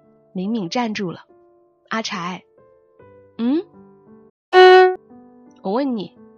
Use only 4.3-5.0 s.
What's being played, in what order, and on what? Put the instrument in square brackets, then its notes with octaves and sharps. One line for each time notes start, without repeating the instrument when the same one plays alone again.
[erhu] F#4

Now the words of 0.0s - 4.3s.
敏敏站住了，阿柴，嗯，